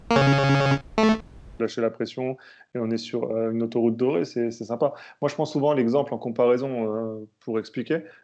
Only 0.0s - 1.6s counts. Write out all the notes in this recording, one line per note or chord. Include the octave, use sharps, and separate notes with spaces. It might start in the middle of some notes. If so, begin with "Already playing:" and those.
A#3
C#3 C#4
A3